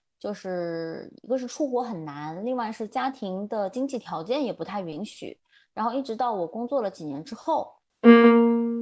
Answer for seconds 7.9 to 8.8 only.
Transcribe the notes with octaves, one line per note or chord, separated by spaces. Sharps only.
A#3